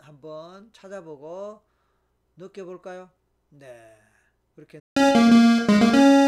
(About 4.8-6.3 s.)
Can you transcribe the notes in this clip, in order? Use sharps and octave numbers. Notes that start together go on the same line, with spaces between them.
C#4
A#3
A#3
G#3
A#3
C#4